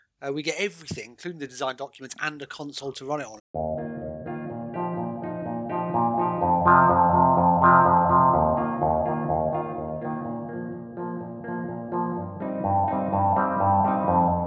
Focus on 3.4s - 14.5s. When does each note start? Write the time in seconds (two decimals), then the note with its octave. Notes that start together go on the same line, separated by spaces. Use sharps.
3.54 D#2
3.77 D#3 A#3 F4
4.02 D#2
4.26 D#3 A#3 F4
4.50 A#2
4.74 F3 D#4 G4
4.97 A#2
5.22 F3 D#4 G4
5.46 A#2
5.69 F3 D#4 G4
5.94 A#2
6.18 F3 D#4 G4
6.41 F2
6.66 C3 F3
6.89 F2
7.13 C3 F3
7.37 F2
7.62 C3 F3
7.85 F2
8.09 C3 F3
8.34 D#2
8.57 D#3 A#3 F4
8.82 D#2
9.06 D#3 A#3 F4
9.29 D#2
9.53 D#3 A#3 F4
9.77 D#2
10.01 D#3 A#3 F4
10.25 A#2
10.49 F3 A#3
10.72 A#2
10.97 F3 A#3
11.21 A#2
11.44 F3 A#3
11.69 A#2
11.92 F3 A#3
12.17 G2
12.40 G3 C4 D#4
12.64 G2
12.88 G3 C4 D#4
13.13 G2
13.36 G3 C4 D#4
13.60 G2
13.84 G3 C4 D#4
14.08 F2